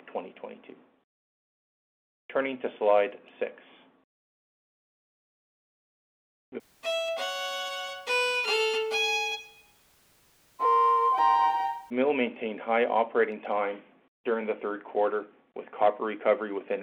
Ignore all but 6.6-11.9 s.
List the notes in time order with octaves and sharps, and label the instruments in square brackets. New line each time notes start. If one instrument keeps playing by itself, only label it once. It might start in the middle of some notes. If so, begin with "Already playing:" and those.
[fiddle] E5
C#5 F#5
B4
A4 F6
G#5
[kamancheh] A#4 [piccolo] C6
[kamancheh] G5 A#5